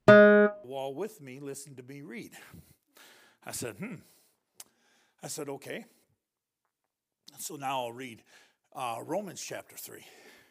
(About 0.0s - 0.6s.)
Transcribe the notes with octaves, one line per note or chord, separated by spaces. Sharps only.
G#3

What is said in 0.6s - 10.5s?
wall with me, listening to me read. I said, hmm. I said, okay. So now I'll read uh, Romans chapter 3.